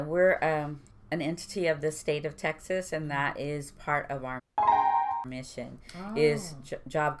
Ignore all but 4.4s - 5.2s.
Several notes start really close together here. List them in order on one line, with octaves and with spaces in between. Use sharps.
G#5 C6 A#5 G5